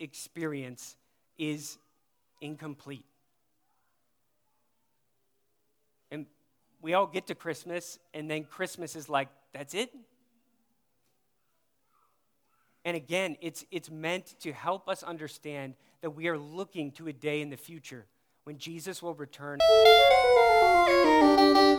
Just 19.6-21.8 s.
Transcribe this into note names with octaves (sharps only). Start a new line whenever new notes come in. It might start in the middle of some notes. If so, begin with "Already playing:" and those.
Already playing: E5
A4
F5
C#5
C5 F#5
B4
A#4 F5
A4
F#4
F4
F4 C#5
D#4 A#4
D4 G4
D4 G4
D4 G4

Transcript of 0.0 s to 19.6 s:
experience is incomplete. And we all get to Christmas, and then Christmas is like, that's it? And again, it's, it's meant to help us understand that we are looking to a day in the future when Jesus will return